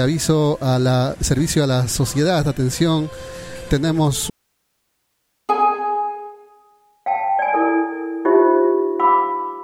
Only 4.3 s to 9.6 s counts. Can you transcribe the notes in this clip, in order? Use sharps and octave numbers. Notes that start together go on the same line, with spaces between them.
G#4 G#5
F5 G5 A5
D5 G#5
E4 A4 A#4
D#4 F4 G4 C5 E5
F5 B5 D6 E6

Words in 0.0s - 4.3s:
aviso a la servicio a la sociedad, atención tenemos